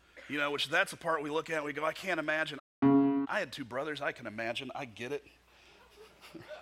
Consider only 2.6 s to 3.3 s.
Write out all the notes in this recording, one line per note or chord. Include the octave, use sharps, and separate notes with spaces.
C#3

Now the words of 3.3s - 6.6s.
I had two brothers. I can imagine. I get it.